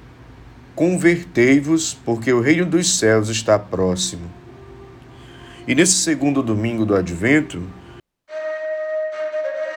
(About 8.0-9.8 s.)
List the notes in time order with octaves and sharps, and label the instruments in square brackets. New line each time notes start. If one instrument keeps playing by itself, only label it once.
[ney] D#5
D#5
D#5
D#5
C#5
D#5